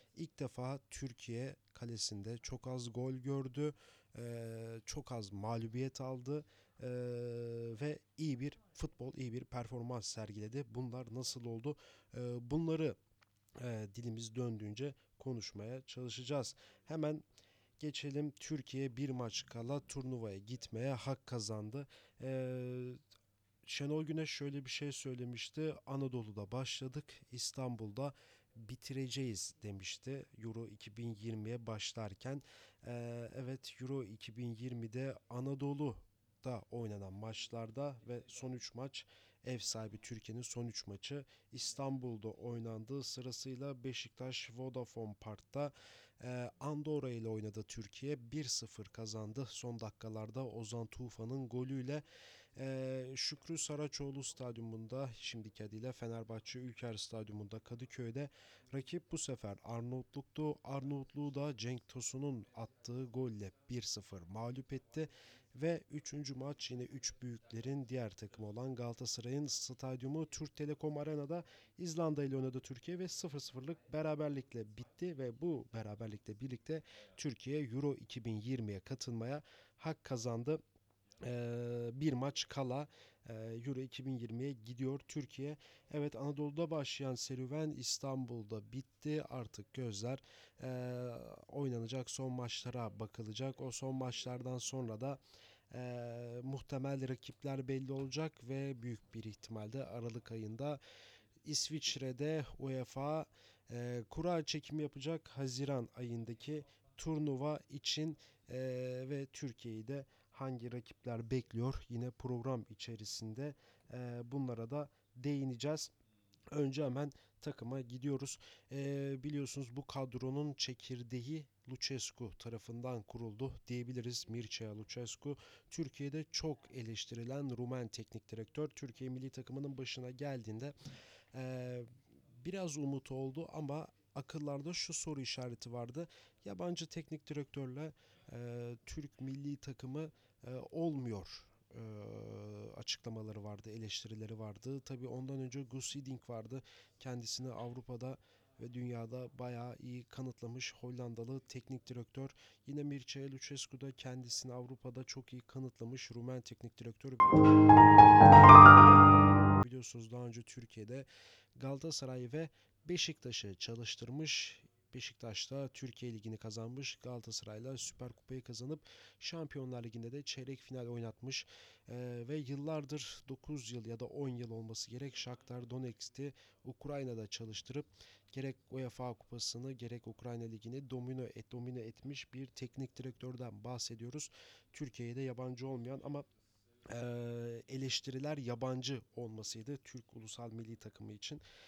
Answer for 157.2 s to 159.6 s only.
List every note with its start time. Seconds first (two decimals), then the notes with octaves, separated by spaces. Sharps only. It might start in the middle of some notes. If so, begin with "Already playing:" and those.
Already playing: C6
157.32 G#2 D#3
157.69 G#5
157.77 A#5
157.98 G#5
158.20 G2 D3 G5
158.32 A#5
158.44 C6
158.49 D6
158.55 D#6
158.66 F6
158.77 D6
158.87 D#6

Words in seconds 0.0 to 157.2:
ilk defa Türkiye kalesinde çok az gol gördü, e, çok az mağlubiyet aldı e, ve iyi bir futbol, iyi bir performans sergiledi. Bunlar nasıl oldu? E, bunları e, dilimiz döndüğünce konuşmaya çalışacağız. Hemen geçelim Türkiye bir maç kala turnuvaya gitmeye hak kazandı. E, Şenol Güneş şöyle bir şey söylemişti. Anadolu'da başladık, İstanbul'da bitireceğiz demişti Euro 2020'ye başlarken. E, evet Euro 2020'de Anadolu'da oynanan maçlarda ve son 3 maç ev sahibi Türkiye'nin son 3 maçı İstanbul'da oynandığı sırasıyla Beşiktaş Vodafone Park'ta e, Andorra ile oynadı Türkiye 1-0 kazandı son dakikalarda Ozan Tufan'ın golüyle e, Şükrü Saraçoğlu stadyumunda şimdiki adıyla Fenerbahçe Ülker Stadyumunda Kadıköy'de rakip bu sefer Arnavutluk'tu Arnavutluğu da Cenk Tosun'un attığı golle 1-0 mağlup etti ve 3. maç yine 3 büyüklerin diğer takımı olan Galatasaray'ın stadyumu Türk Telekom Arena'da İzlanda ile oynadı Türkiye ve 0-0'lık beraberlikle bitti ve bu beraberlikle birlikte Türkiye Euro 2020'ye katılmaya hak kazandı. Ee, bir maç kala e, Euro 2020'ye gidiyor Türkiye. Evet Anadolu'da başlayan serüven İstanbul'da bitti. Artık gözler e, oynanacak son maçlara bakılacak. O son maçlardan sonra da e, muhtemel rakipler belli olacak ve büyük bir ihtimalle Aralık ayında İsviçre'de UEFA e, kura çekimi yapacak Haziran ayındaki turnuva için e, ve Türkiye'yi de hangi rakipler bekliyor yine program içerisinde e, bunlara da değineceğiz. Önce hemen takıma gidiyoruz. E, biliyorsunuz bu kadronun çekirdeği Lucescu tarafından kuruldu diyebiliriz. Mircea Lucescu Türkiye'de çok eleştirilen Rumen teknik direktör. Türkiye milli takımının başına geldiğinde e, biraz umut oldu ama akıllarda şu soru işareti vardı. Yabancı teknik direktörle e, Türk milli takımı e, olmuyor e, açıklamaları vardı, eleştirileri vardı. Tabii ondan önce Gus Hiddink vardı. Kendisini Avrupa'da ve dünyada bayağı iyi kanıtlamış Hollandalı teknik direktör. Yine Mircea Lucescu da kendisini Avrupa'da çok iyi kanıtlamış Rumen teknik direktör.